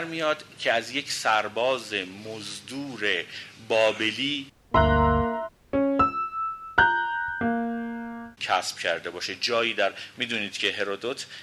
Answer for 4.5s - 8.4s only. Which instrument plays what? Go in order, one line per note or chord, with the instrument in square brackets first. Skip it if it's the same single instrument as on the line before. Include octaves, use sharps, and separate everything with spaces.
[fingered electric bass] G1 D2 [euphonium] A#3 [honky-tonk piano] E5 A#5 F#6 [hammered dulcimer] C6
[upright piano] C#4
E6
A#5 F#6 G6
A#3